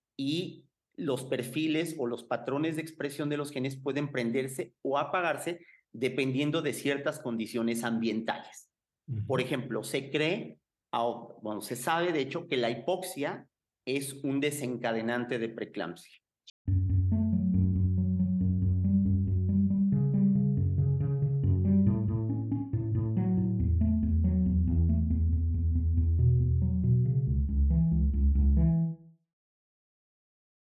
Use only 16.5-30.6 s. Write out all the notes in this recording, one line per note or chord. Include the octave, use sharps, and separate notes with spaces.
F#2
F#2
A3
F#3
F#2
F#2
F#3
F#3
F#2
F#2
G3
F#2
F#2
G3
G3
C#3
G3
C#3
F#2
C#3
C#3
C#3
F#2
G3
A2
A2
C#4
C#4
A2
A2
F#3
A2
E2
A3
E2
F#3
E2
E2
A3
E2
E2
E2
E2
E2
B2
E2
F#3
B2
C#3
C#2
C#2
E3
C#2
C#2
C#2
E3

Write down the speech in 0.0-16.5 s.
y los perfiles o los patrones de expresión de los genes pueden prenderse o apagarse dependiendo de ciertas condiciones ambientales. Por ejemplo, se cree, bueno, se sabe de hecho que la hipoxia es un desencadenante de preeclampsia.